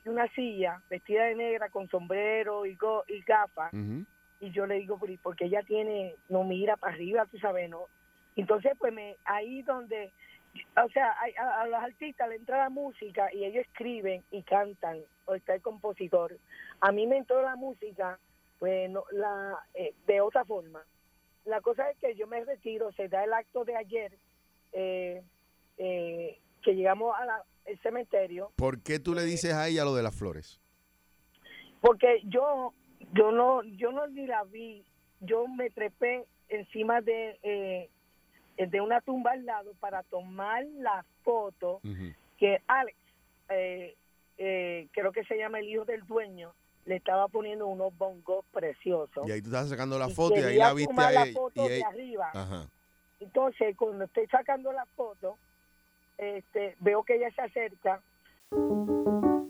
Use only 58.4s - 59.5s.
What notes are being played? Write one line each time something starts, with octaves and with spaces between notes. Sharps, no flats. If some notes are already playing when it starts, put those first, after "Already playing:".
D4 G#4
G#3
D4 G#4
G#3
D4 F#4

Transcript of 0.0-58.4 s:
silla, vestida de negra, con sombrero y, go- y gafas. Y yo le digo "Pero, ¿y porque ella tiene no mira para arriba tú sabes no entonces pues me ahí donde o sea a, a- a los artistas le entra la música y ellos escriben y cantan o está el compositor. A mí me entró la música pues no, la eh, de otra forma. La cosa es que yo me retiro se da el acto de ayer eh, eh, que llegamos al cementerio. ¿Por qué tú le dices a ella lo de las flores? porque yo yo no yo no ni la vi yo me trepé encima de eh, de una tumba al lado para tomar la foto que Alex eh, eh, creo que se llama el hijo del dueño le estaba poniendo unos bongos preciosos Y ahí tú estás sacando la foto y ahí la viste a la foto y de arriba Ajá. entonces, cuando estoy sacando la foto, este, veo que ella se acerca